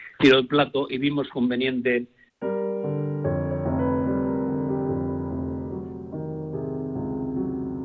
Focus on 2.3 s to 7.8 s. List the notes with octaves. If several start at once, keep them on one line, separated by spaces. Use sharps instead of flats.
G3 A#4
D3
F2 C#5
C#5
F1
B4
G3 B4
A#4
D3
G4
F2
F1
F#3
D#3
C3 G#4
C#2
F#3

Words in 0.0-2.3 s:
tiro del plato y vimos conveniente